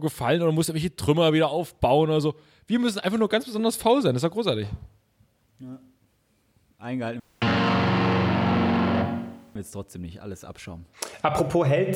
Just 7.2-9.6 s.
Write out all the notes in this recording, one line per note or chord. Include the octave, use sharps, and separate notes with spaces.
F#2 A#2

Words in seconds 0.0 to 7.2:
gefallen oder mussten irgendwelche Trümmer wieder aufbauen oder so. Wir müssen einfach nur ganz besonders faul sein. Das ist ja großartig. Eingehalten